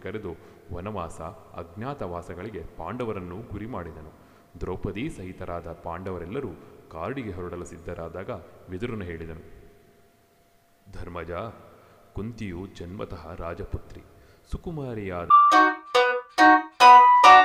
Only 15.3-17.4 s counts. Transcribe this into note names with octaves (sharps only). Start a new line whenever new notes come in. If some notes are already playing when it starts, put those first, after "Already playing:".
Already playing: D6 F6
D#4 F#4
B3
D#4 F#4
B3 B5 D#6
D4 F#4 A#5 D6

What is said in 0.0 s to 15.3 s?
ಕರೆದು ವನವಾಸ, ಅಜ್ಞಾತವಾಸಗಳಿಗೆ ಪಾಂಡವರನ್ನು ಗುರಿ ಮಾಡಿದನು ದ್ರೌಪದಿ ಸಹಿತರಾದ ಪಾಂಡವರೆಲ್ಲರೂ ಕಾಡಿಗೆ ಹೊರಡಲು ಸಿದ್ಧರಾದಾಗ ವಿದುರನು ಹೇಳಿದನು, ಧರ್ಮಜ, ಕುಂತಿಯು ಜನ್ಮತಃ ರಾಜಪುತ್ರಿ. ಸುಕುಮಾರಿಯಾದ